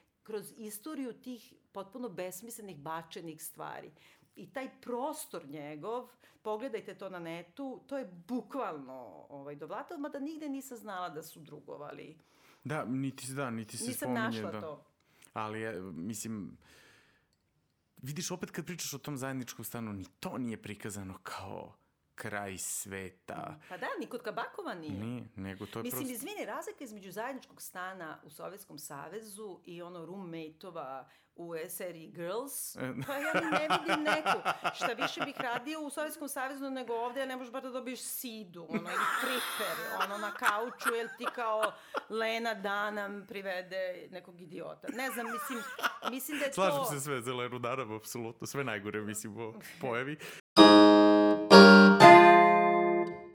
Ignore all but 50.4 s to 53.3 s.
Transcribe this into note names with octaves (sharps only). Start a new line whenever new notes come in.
G#2 D#6
G2 A#4 C#5
F3 G#3 F4 A5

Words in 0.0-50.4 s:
kroz istoriju tih potpuno besmislenih bačenih stvari. I taj prostor njegov, pogledajte to na netu, to je bukvalno ovaj, dovlatao, mada nigde nisam znala da su drugovali. Da, niti, da, niti se Nisam spominje. Nisam našla da. to. Ali, je, mislim, vidiš opet kad pričaš o tom zajedničkom stanu, ni to nije prikazano kao kraj sveta. Pa da, ni kod Kabakova nije. Nije, nego to je Mislim, prosto... izvini, razlika između zajedničkog stana u Sovjetskom savezu i ono roommate-ova u seriji Girls, e, pa ja ne vidim neku. Šta više bih radio u Sovjetskom savezu nego ovde, ja ne možeš bar da dobiješ sidu, ono, ili priper, ono, na kauču, jel ti kao Lena Danam privede nekog idiota. Ne znam, mislim, mislim da je Slažem to... Slažem se sve za Lenu Danam, apsolutno, sve najgore, mislim, o pojavi.